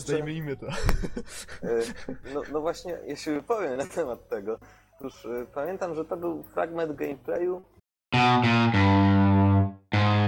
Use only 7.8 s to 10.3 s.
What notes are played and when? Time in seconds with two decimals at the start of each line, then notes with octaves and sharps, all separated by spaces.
8.14 B2
8.44 A#2
8.74 G2
9.93 G#2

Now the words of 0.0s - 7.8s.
zdejmijmy to. E, no, no właśnie, ja się wypowiem na temat tego. Otóż e, pamiętam, że to był fragment gameplayu